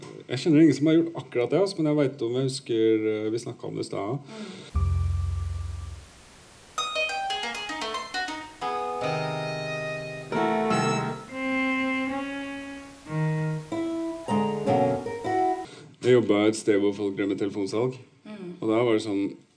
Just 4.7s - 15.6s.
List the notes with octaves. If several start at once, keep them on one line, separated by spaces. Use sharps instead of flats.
C2 F2 D6
D#6
D#5
G5
G#4
A#3
G#4
D#4
A3
C6
F#4
D#4
B3 E4 G#4
C3 D#3 D#5
E3 A3 E4 F#4 A#4
C2 D#3 E6
C4
C#4
D#3
E4
D3 G#3 D#5 A#5
F#2 B2 D3 A#3 C#4
A#4
E4 F#4